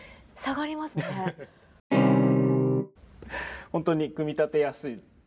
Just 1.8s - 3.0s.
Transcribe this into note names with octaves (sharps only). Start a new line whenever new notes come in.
C2 C3 D#3 G3 C#4